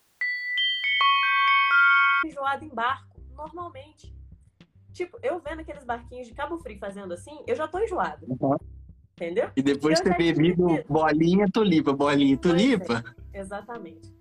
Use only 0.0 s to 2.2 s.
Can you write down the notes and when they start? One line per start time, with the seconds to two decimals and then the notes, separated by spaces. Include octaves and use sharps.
0.21 B6
0.58 G7
0.84 C#7
1.01 C#6
1.23 G6
1.48 C#7
1.71 F6